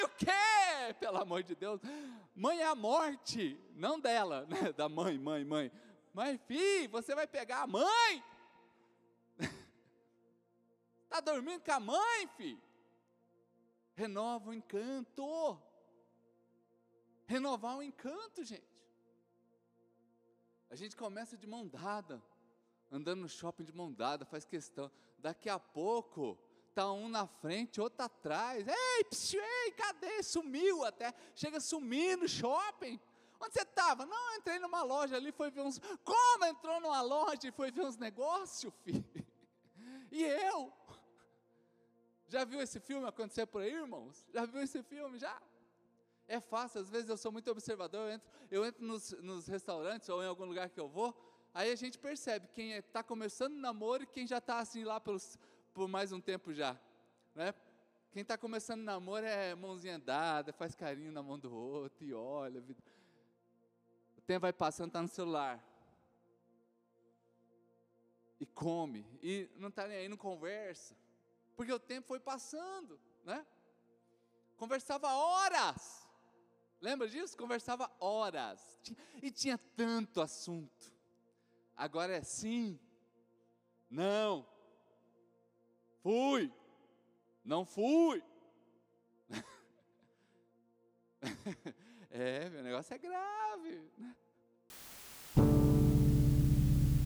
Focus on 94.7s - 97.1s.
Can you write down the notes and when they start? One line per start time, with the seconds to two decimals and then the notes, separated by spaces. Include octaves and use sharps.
95.36 D#1 C2 A2 D3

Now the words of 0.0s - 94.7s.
O quê? Pelo amor de Deus. Mãe é a morte. Não dela, né? da mãe, mãe, mãe. Mãe, filho, você vai pegar a mãe? Está dormindo com a mãe, filho? renova o encanto. Renovar o encanto, gente. A gente começa de mão dada, andando no shopping de mão dada, faz questão. Daqui a pouco, tá um na frente, outro atrás. Ei, psiu, ei, cadê? Sumiu até. Chega no shopping. Onde você estava? Não, eu entrei numa loja ali, foi ver uns. Como entrou numa loja e foi ver uns negócios, filho? E eu? Já viu esse filme acontecer por aí, irmãos? Já viu esse filme? Já? É fácil, às vezes eu sou muito observador, eu entro, eu entro nos, nos restaurantes ou em algum lugar que eu vou, aí a gente percebe quem está é, começando namoro e quem já está assim lá pelos, por mais um tempo já. Né? Quem está começando namoro é mãozinha dada, faz carinho na mão do outro e olha. O tempo vai passando, está no celular. E come, e não está nem aí, não conversa. Porque o tempo foi passando, né? Conversava horas. Lembra disso? Conversava horas. E tinha tanto assunto. Agora é sim, não, fui, não fui. é, meu negócio é grave.